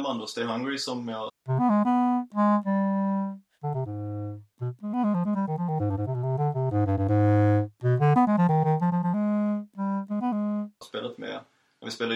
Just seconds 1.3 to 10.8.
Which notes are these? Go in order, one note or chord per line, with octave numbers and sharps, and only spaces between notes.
C3
B3
G#3
B3
G#3
G3
D3
C3
G#2
B2
G#3
B3
G#3
F3
G#3
G3
D#3
F3
D#3
G#2
G2
G#2
C3
B2
C3
D3
C3
G#2
G2
G2
G#2
B2
D3
B3
G#3
F3
D#3
D#3
F3
F3
F3
G#3
G3
G#3
B3
G#3